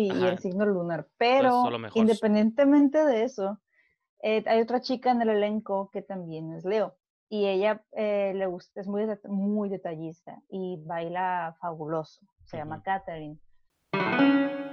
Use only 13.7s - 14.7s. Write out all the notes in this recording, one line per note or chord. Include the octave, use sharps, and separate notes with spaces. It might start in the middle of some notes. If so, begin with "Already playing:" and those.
G3
F#3
A2
B3
C#4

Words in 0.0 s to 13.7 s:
y, el signo lunar, pero independientemente de eso, eh, hay otra chica en el elenco que también es Leo y ella eh, le gusta, es muy, muy detallista y baila fabuloso, se llama. Catherine.